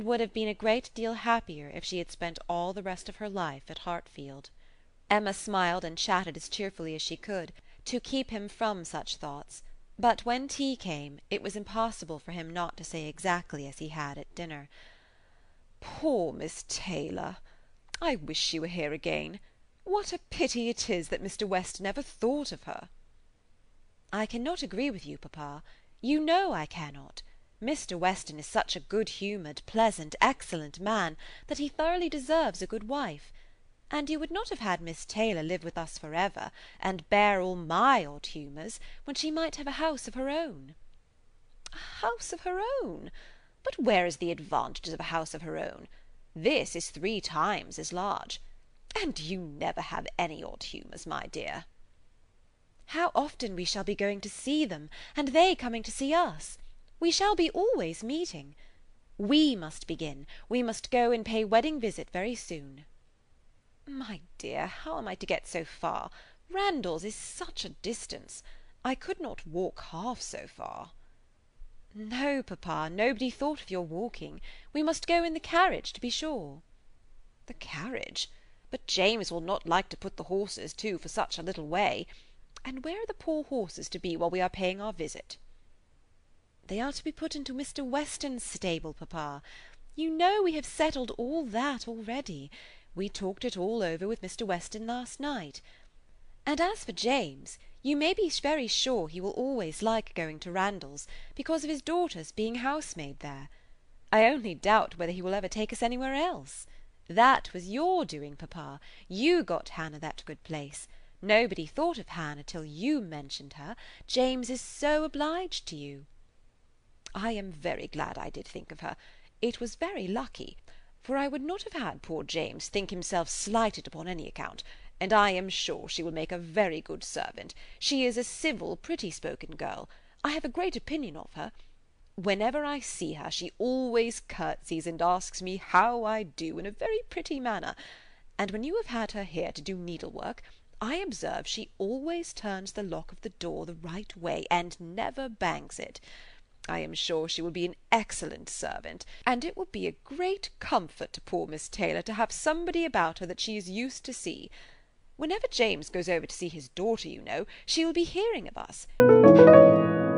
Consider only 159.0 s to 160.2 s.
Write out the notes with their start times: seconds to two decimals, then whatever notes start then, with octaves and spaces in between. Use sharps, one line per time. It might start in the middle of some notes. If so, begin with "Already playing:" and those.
Already playing: B2 B4
159.09 A4
159.23 G#2 E3 C#5
159.39 B4
159.47 D#5
159.53 C#5